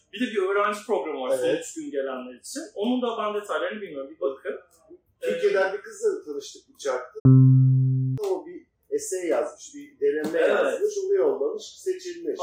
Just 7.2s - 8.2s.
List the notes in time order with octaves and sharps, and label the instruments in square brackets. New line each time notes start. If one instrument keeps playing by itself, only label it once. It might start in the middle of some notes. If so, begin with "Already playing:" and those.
[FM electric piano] C3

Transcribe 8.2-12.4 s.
O bir essay yazmış, bir deneme Evet. yazmış, onu yollamış, seçilmiş.